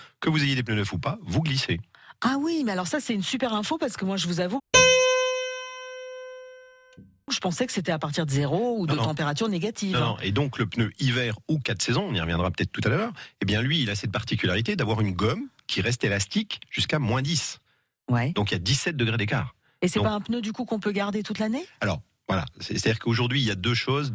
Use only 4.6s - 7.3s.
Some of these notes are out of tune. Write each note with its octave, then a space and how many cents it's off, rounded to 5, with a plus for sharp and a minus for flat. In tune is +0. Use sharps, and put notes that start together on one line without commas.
C5 -40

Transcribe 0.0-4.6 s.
que vous ayez des pneus neufs ou pas, vous glissez. Ah oui, mais alors ça c'est une super info parce que moi je vous avoue